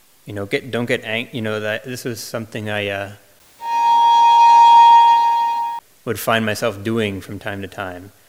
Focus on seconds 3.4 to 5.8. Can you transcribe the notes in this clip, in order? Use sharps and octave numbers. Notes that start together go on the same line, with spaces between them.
G#5 A#5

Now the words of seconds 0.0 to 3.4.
you know get don't get ang- you know that this was something I uh,